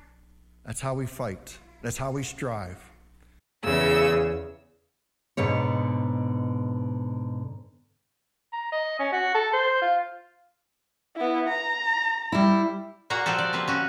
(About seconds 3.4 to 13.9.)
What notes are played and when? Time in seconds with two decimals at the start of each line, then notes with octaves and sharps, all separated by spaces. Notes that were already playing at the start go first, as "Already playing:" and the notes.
3.64 E2 C#3 E6
5.37 G#2 B2 D3 C#5
8.53 A#5
8.72 D#5
8.99 C#4
9.12 F#4
9.35 A4
9.53 C5
9.82 F4
11.16 B3 E4
11.48 A#5
12.32 G3 E4
13.10 A#2 A#3 F#4 A#5
13.26 F3 F#4 G4 A4
13.38 D5
13.53 A#3 C4 B4
13.68 C#4 F#4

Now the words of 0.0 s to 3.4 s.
That's how we fight. That's how we strive.